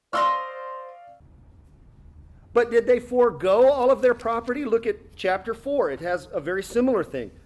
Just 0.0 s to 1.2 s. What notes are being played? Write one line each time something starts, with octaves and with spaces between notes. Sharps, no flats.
C5 D5 D#5 F5 C6 C#6 E6 F6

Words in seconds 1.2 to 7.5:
But did they forego all of their property? Look at chapter 4. It has a very similar thing.